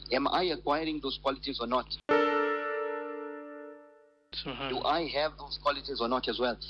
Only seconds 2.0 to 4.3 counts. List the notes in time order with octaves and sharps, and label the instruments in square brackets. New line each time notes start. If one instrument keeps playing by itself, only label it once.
[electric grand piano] D4 A4 A#4